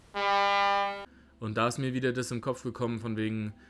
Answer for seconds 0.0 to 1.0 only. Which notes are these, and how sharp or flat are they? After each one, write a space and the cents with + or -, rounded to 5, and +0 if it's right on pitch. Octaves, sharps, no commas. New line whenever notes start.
G3 +35